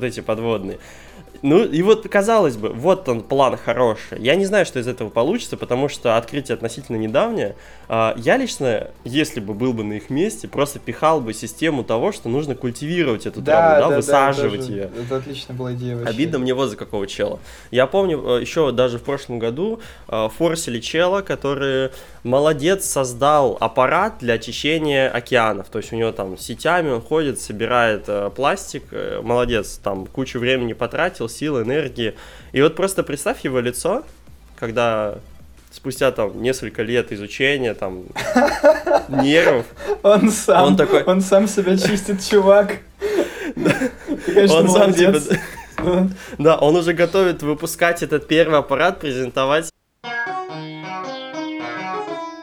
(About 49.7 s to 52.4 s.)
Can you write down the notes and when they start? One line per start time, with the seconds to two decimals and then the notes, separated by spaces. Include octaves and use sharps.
50.04 A#3
50.26 F#4
50.49 D#3
50.83 F#3
51.03 C4
51.33 D#4
51.60 A#2
51.76 F#3
51.93 G#4
52.07 E4